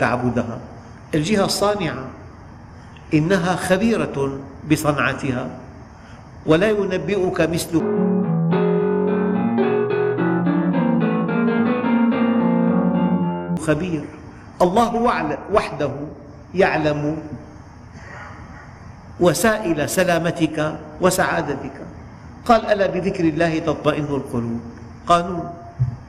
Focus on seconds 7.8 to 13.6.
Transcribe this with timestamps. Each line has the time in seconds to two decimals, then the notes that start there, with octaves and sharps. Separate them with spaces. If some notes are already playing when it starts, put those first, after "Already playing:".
Already playing: A2 A3 F#4 G#4
7.96 F#3
8.24 E2
8.52 F3 F#4 G#4
8.80 F#2
9.07 A3
9.35 A#2
9.58 G4
9.62 B2 F#4 G#4
9.90 B2 F#4 G#4
10.18 F3 E4 F#4
10.46 F#2 D4 E4
10.73 E3 A#3 C4
11.01 F2 A3 B3
11.28 G#3 A#3
11.47 A#3
11.57 A2
11.65 A3 B3
11.84 A3 A#3 C4
12.12 A2 A#3 C4
12.40 F3
12.67 F#2
12.95 F3
13.23 F2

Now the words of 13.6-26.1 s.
خبير. الله وحده يعلم وسائل سلامتك وسعادتك. قال ألا بذكر الله تطمئن القلوب؟ قانون